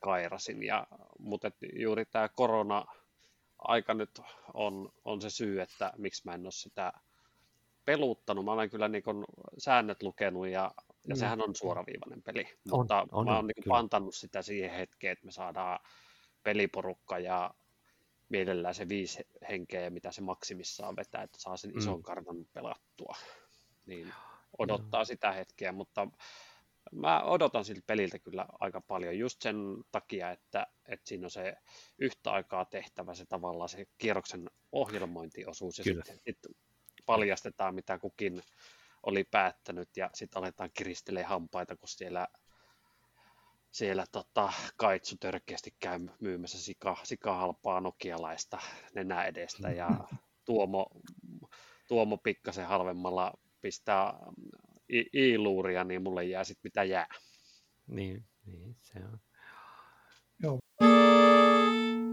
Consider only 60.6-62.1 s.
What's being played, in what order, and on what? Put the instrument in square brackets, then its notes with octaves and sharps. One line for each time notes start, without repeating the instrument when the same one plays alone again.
[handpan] A#3 [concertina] G#4 [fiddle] A4 [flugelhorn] D5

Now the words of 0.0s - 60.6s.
kairasin. Ja, mutta juuri tämä korona-aika nyt on, on se syy, että miksi mä en ole sitä peluttanut. Mä olen kyllä niin säännöt lukenut ja ja mm. sehän on suoraviivainen peli, on, mutta on, mä oon niin pantannut sitä siihen hetkeen, että me saadaan peliporukka ja mielellään se viisi henkeä, mitä se maksimissaan vetää, että saa sen mm. ison kartan pelattua. Niin odottaa mm. sitä hetkeä, mutta mä odotan siltä peliltä kyllä aika paljon just sen takia, että, että siinä on se yhtä aikaa tehtävä se tavallaan se kierroksen ohjelmointiosuus ja sitten sit paljastetaan, mitä kukin oli päättänyt ja sitten aletaan kiristelee hampaita, kun siellä, siellä tota, Kaitsu törkeästi käy myymässä sika, sika halpaa nokialaista nenä edestä ja Tuomo, Tuomo pikkasen halvemmalla pistää i-luuria, niin mulle jää sitten mitä jää. Niin, niin se on. Joo,